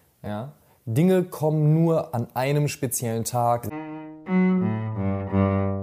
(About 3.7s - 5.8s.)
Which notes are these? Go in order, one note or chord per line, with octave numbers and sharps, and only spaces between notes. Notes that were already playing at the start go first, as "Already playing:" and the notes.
Already playing: D#3
F#3
A2
G2
G2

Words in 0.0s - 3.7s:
Ja? Dinge kommen nur an einem speziellen Tag, mhm.